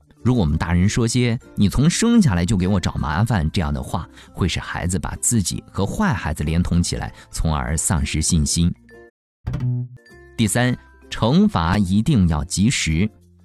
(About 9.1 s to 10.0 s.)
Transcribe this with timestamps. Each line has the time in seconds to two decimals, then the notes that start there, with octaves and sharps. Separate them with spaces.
9.47 B2
9.53 D3
9.60 B2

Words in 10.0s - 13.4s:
第三，惩罚一定要及时。